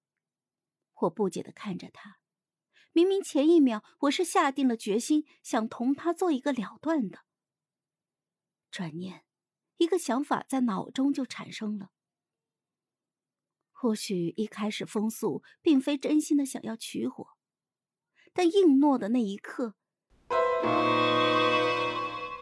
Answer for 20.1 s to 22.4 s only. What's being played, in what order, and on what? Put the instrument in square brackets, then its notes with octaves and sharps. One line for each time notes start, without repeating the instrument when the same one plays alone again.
[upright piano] B4 C5 E5
[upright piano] A#2 [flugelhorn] D#4 [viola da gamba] B4 C5 [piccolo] C#6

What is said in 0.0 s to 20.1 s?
我不解的看着他。明明前一秒我是下定了决心想同他做一个了断的，转念，一个想法在脑中就产生了。或许一开始风素并非真心的想要娶我，但应诺的那一刻，